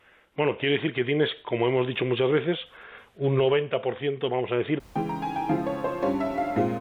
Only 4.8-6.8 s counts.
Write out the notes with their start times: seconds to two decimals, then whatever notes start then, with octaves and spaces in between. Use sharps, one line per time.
4.95 C#3 E3 G#3 C#4 G5
5.09 A#5
5.22 G#5
5.36 G5
5.49 C#3 F3 G#3 E4 F5
5.67 C#5
5.84 C5
6.02 G2 G3 C#4 F4 C#5
6.20 E5
6.38 F5
6.56 A#2 G#3 C4 F4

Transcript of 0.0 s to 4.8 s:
Bueno, quiere decir que tienes, como hemos dicho muchas veces, un 90%, vamos a decir,